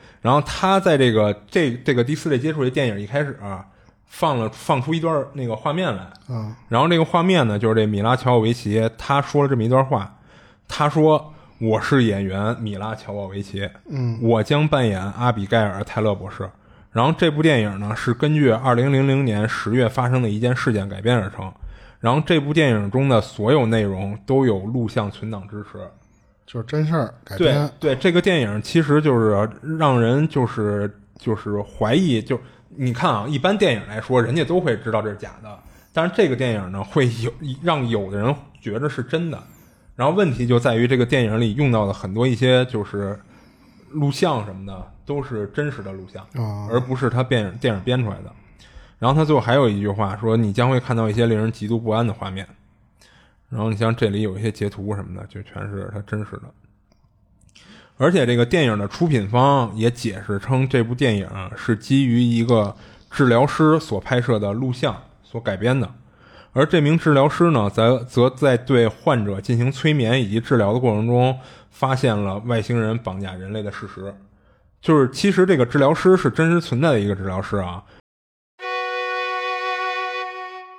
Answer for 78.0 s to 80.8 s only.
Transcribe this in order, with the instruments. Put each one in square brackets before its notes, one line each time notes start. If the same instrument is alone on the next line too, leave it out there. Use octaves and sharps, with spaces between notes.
[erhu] F#4 [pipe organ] B4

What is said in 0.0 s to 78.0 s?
然后她在这个这这个第四类接触这电影一开始啊，放了放出一段那个画面来，嗯，然后这个画面呢，就是这米拉乔沃维奇他说了这么一段话，他说：“我是演员米拉乔沃维奇，嗯，我将扮演阿比盖尔泰勒博士。然后这部电影呢是根据二零零零年十月发生的一件事件改编而成，然后这部电影中的所有内容都有录像存档支持。”就是真事儿改编，对对，这个电影其实就是让人就是就是怀疑，就你看啊，一般电影来说，人家都会知道这是假的，但是这个电影呢，会有让有的人觉得是真的。然后问题就在于这个电影里用到的很多一些就是录像什么的，都是真实的录像，而不是他电影电影编出来的。然后他最后还有一句话说：“你将会看到一些令人极度不安的画面。”然后你像这里有一些截图什么的，就全是他真实的。而且这个电影的出品方也解释称，这部电影是基于一个治疗师所拍摄的录像所改编的。而这名治疗师呢，则则在对患者进行催眠以及治疗的过程中，发现了外星人绑架人类的事实。就是其实这个治疗师是真实存在的一个治疗师啊。